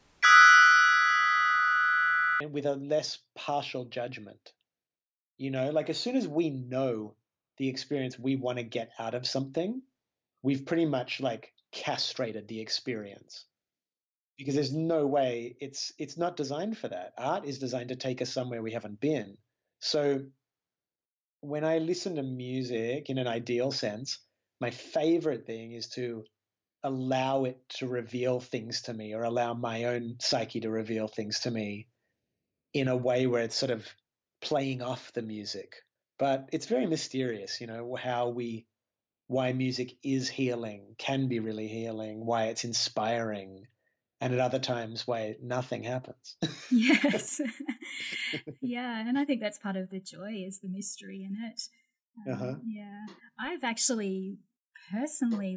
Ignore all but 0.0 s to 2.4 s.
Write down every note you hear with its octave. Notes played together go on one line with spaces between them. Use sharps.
D#6 E6 F#6 G#6 B6 D7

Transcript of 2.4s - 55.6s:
and with a less partial judgment, you know, like as soon as we know the experience we want to get out of something, we've pretty much like castrated the experience because there's no way it's it's not designed for that. Art is designed to take us somewhere we haven't been. So when I listen to music in an ideal sense, my favorite thing is to allow it to reveal things to me or allow my own psyche to reveal things to me in a way where it's sort of playing off the music. But it's very mysterious, you know, how we why music is healing, can be really healing, why it's inspiring, and at other times why nothing happens. yes. yeah, and I think that's part of the joy is the mystery in it. Um, uh-huh. Yeah. I've actually personally